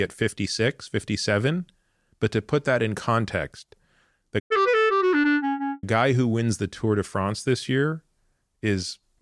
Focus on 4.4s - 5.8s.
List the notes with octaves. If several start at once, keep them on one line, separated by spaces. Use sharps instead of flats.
A4
G4
B4
A4
G4
F#4
D4
D4
C#4
C#4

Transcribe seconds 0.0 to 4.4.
at 56, 57. But to put that in context, the